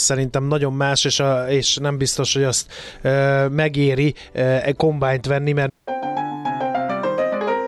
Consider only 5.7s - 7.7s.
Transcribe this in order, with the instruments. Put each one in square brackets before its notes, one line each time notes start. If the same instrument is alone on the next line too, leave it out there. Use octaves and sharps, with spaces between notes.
[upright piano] C4 G5
D3 G5
D3 G#5
D3
C3 G#5
C4 G5
C3 F5
G3 D5
D#3 C5
C4 D#5
G#3 D5
G#4
C4 A#4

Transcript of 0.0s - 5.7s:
szerintem nagyon más, és, a, és nem biztos, hogy azt e, megéri e, kombányt venni, mert